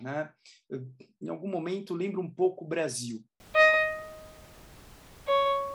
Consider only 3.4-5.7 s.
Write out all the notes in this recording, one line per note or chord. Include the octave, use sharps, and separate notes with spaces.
D#5
C#5